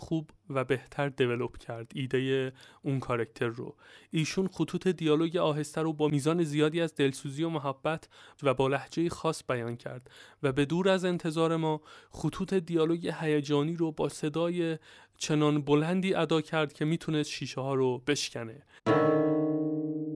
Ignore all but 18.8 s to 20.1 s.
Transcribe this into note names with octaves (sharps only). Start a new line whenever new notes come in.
D3 D#3 C#4 E4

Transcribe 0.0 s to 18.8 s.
خوب و بهتر دیولپ کرد ایده اون کارکتر رو. ایشون خطوط دیالوگ آهسته رو با میزان زیادی از دلسوزی و محبت و با لحجه خاص بیان کرد و به دور از انتظار ما خطوط دیالوگ هیجانی رو با صدای چنان بلندی ادا کرد که می‌تونست شیشه ها رو بشکنه.